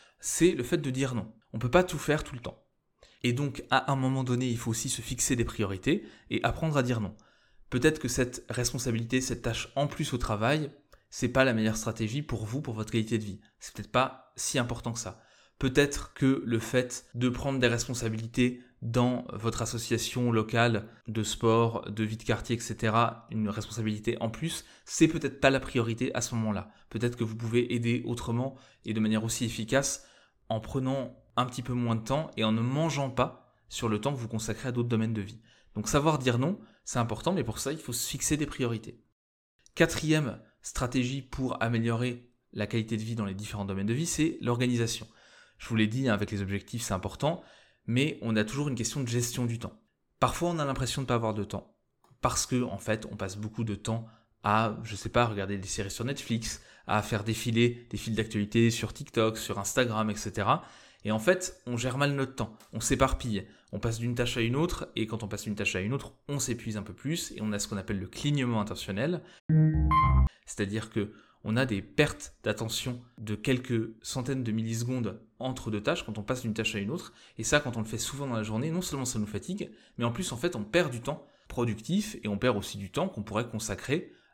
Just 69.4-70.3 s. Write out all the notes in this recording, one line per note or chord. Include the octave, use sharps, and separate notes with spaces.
D#3
C#2
C6
C2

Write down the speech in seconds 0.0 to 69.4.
c'est le fait de dire non. On peut pas tout faire tout le temps. Et donc à un moment donné, il faut aussi se fixer des priorités et apprendre à dire non peut-être que cette responsabilité, cette tâche en plus au travail, c'est pas la meilleure stratégie pour vous, pour votre qualité de vie. C'est peut-être pas si important que ça. Peut-être que le fait de prendre des responsabilités dans votre association locale de sport, de vie de quartier, etc., une responsabilité en plus, c'est peut-être pas la priorité à ce moment-là. Peut-être que vous pouvez aider autrement et de manière aussi efficace en prenant un petit peu moins de temps et en ne mangeant pas sur le temps que vous consacrez à d'autres domaines de vie. Donc savoir dire non, c'est important, mais pour ça, il faut se fixer des priorités. Quatrième stratégie pour améliorer la qualité de vie dans les différents domaines de vie, c'est l'organisation. Je vous l'ai dit, hein, avec les objectifs, c'est important, mais on a toujours une question de gestion du temps. Parfois, on a l'impression de ne pas avoir de temps, parce que, en fait, on passe beaucoup de temps à, je sais pas, regarder des séries sur Netflix, à faire défiler des fils d'actualité sur TikTok, sur Instagram, etc. Et en fait, on gère mal notre temps, on s'éparpille, on passe d'une tâche à une autre, et quand on passe d'une tâche à une autre, on s'épuise un peu plus, et on a ce qu'on appelle le clignement intentionnel,